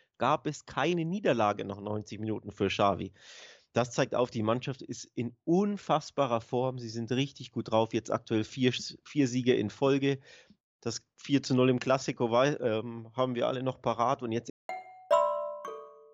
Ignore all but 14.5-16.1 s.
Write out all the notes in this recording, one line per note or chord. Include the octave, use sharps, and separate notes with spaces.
F#5
D5 E5 B5 C6 E6
A4 C#6